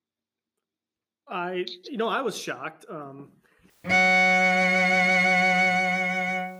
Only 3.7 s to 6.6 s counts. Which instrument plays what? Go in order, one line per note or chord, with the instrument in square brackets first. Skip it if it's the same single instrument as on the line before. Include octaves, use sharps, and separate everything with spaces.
[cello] F#3 F#5